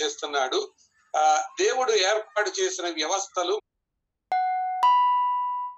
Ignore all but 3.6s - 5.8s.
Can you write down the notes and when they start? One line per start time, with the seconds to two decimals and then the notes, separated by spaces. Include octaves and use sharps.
4.32 F#5
4.83 B5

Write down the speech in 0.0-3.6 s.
చేస్తున్నాడు. ఆ దేవుడు ఏర్పాటు చేసిన వ్యవస్థలు